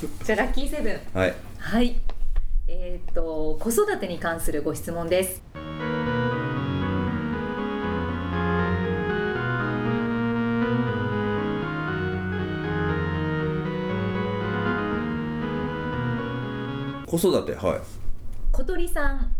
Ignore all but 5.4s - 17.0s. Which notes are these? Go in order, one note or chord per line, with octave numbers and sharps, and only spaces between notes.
D#2 C#5
A#3 B4
B2 B4
C#3 D#4
F#2 C#4
D#2 B3
D#2 A#3
G#3 B3
G#3 C#4
F2 B3
F2 C#4
F3 G#4
F#2 A#4
D#2 G#4
G#3 F#4
B2 F4
G#3 D#4
A#2 A#3
A#2
A#3
B2 B3
A#3
G#2 B3
G#3
B3
D#3 C#4
D#3 F4
F#2 F#4
F#2
G#4
D#3 F#4
F2 G#4
D#2 A#4
D#3
F#3
F#3 B4
G#2 C#5
G#2 B4
F3 F#4
B3
G#3 F4
D#4
D#2 A#3
D#2
G#3 B3
D#2 B3
B2 A#3
B2 C#4
G#3
C#3
C#4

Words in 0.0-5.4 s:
じゃあラッキーセブン。はい。はい。えーっと子育てに関するご質問です。